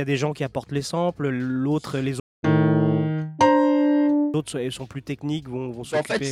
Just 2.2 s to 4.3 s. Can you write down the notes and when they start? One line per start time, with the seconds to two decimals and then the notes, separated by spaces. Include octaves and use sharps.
2.44 A2 D#3
3.41 D4 C5 A#5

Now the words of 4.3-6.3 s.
autres sont- sont plus techniques, vont, vont En s'occuper. fait,